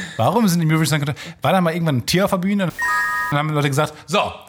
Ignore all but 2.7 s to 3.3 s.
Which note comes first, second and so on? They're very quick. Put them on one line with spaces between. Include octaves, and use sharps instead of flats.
A#6 B5 G#6 D#6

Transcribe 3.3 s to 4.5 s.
dann haben Leute gesagt, so,